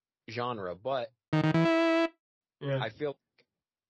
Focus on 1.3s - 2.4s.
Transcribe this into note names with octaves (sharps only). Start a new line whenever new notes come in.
D#3
D#3
E3
E4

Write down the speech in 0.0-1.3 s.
genre. But